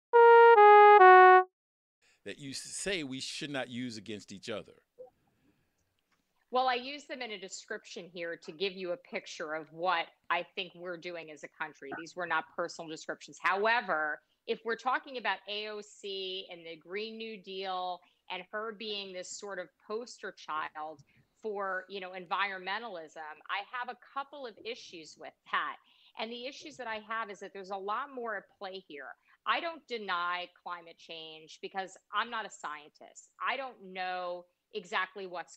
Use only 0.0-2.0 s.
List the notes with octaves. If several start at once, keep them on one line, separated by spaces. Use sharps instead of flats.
A#4
G#4
F#4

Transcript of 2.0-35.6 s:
that you say we should not use against each other. Well, I use them in a description here to give you a picture of what I think we're doing as a country. These were not personal descriptions. However, if we're talking about AOC and the Green New Deal and her being this sort of poster child for you know environmentalism i have a couple of issues with that and the issues that i have is that there's a lot more at play here i don't deny climate change because i'm not a scientist i don't know exactly what's